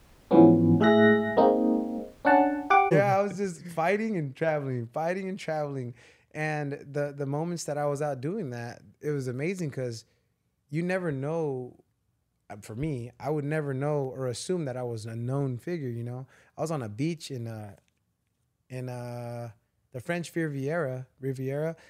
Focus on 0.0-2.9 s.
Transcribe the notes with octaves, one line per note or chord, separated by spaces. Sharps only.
G#2 E3 F3 B3 C#4
A2 G#3 G#4 E5 F#6 A#6
G#3 A#3 C4 D#4
C#4 D4 F#5 A5
G4 F#5 D6